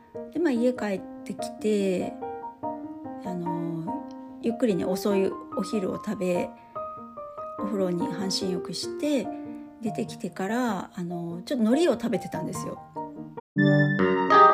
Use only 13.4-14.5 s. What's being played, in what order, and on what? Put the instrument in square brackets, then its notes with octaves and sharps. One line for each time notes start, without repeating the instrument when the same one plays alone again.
[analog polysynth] D3 G3 A6
[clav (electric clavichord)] F#2 [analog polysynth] A#5
[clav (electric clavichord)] G4 G#4 D#5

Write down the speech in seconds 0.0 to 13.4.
でまあ家帰ってきてあのゆっくりね遅いお昼を食べお風呂に半身浴して出てきてからあのちょっと海苔を食べてたんですよ。